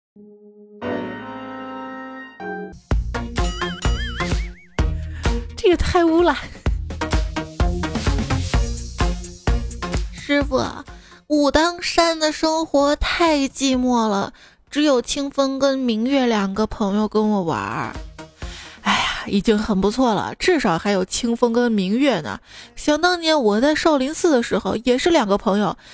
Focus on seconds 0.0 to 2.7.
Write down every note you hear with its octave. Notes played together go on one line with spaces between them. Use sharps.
G#3
A1 F#3 B3 D4 A#5
C4
F#3 E4 G#4 G5